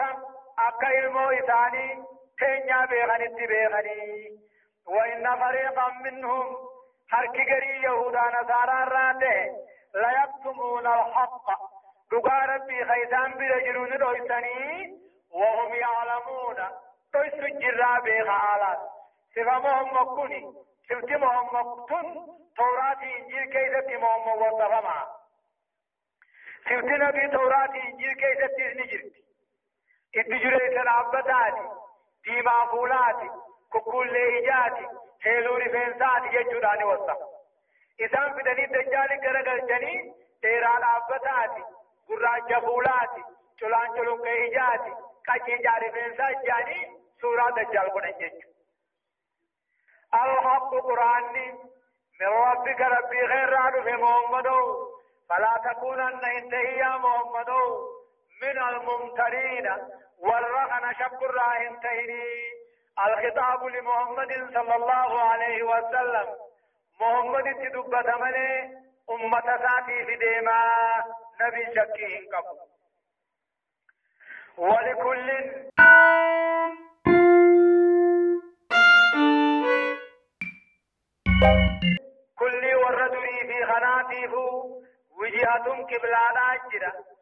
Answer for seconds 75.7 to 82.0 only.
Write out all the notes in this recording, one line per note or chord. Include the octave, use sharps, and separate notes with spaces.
E4 A#5 F#6
F4 F5
F5
D4 A4
B4 C#5
D7
C2 F#2 F#3
C5 D#5 G5
F3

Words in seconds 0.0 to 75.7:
سم أكا إلمو إثاني تنيا بيغن اتبيغني وإن فريقا منهم قري يهودا نصارى راته لا يكتمون الحق. دقا ربي خيثان برجلون رويتني وهم يعلمون. تويس الجرى بيغ آلات. سفمهم مكوني. سفتمهم مكتون. توراة إنجيل كيسة محمد وصفما سفتنا في توراة إنجيل كيسة نجرت اتجري سلابتاتي. ديما فولاتي. ككل إيجاتي هيلو رفنساتي يجوداني وصف إسان فدني دجالي كرغل جني تيرا لابتاتي قراجة فولاتي چلان چلون كإيجاتي كاچي جاري فنسات جاني سورة دجال قنن جنجو الحق قرآن من ربك ربي غير رعد في محمد فلا تكونن انت يا محمد من الممترين والرهن شكر انتهني الخطاب لمحمد صلى الله عليه وسلم محمد تدبت ملي أمة ساتي في ديما نبي شكيه قبل ولكل